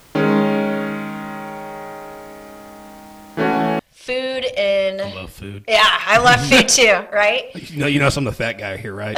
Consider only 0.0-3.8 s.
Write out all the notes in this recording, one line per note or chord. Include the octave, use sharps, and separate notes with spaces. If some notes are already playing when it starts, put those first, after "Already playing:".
D#3 G#3 C#4
E3 A3 C#4 F#4